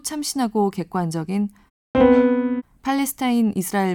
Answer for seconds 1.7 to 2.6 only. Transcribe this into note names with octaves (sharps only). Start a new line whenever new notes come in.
C4
B3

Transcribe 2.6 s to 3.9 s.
팔레스타인 이스라엘